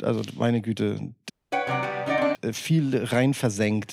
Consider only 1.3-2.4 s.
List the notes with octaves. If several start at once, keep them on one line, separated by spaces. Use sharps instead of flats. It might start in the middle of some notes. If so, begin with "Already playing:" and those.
B4 C#5 F#5 G5
C3 F#3 D5 F#5
G3 B3
D#3 D#4 F#4 D5 F#5
C4 D4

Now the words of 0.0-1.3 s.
also meine Güte,